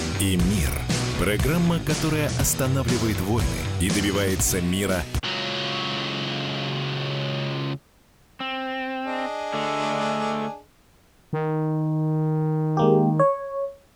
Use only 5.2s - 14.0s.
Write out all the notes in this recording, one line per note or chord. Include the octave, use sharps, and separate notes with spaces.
C#2 F#3
C4
D4 G#4 D#5
D3 A3
D#3
G#3 A#3 G4
C#5